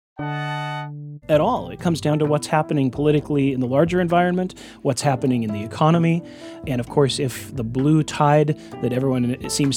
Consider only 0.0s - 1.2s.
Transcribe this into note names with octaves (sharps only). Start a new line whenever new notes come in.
D3 D#5 F#5 A5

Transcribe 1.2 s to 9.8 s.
at all. It comes down to what's happening politically in the larger environment, what's happening in the economy, and of course, if the blue tide that everyone seems